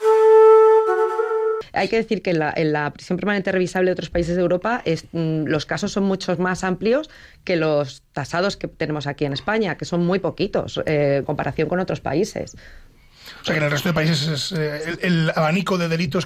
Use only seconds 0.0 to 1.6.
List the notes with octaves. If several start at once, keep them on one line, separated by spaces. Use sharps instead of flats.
A4
F#4
A4
A4
A#4
A4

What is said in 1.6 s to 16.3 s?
Hay que decir que en la, en la prisión permanente revisable de otros países de Europa es, mm, los casos son muchos más amplios que los tasados que tenemos aquí en España, que son muy poquitos eh, en comparación con otros países. O sea que en el resto de países es, eh, el, el abanico de delitos